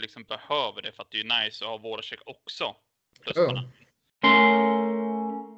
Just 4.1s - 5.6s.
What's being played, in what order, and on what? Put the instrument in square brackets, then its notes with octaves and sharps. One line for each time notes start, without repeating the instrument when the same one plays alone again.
[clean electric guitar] A3 C#4 A#4 C6